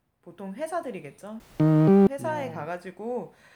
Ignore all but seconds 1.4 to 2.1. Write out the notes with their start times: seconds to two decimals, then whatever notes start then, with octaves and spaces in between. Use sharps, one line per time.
1.60 D#3
1.87 G3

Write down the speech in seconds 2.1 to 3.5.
회사에 네. 가가지고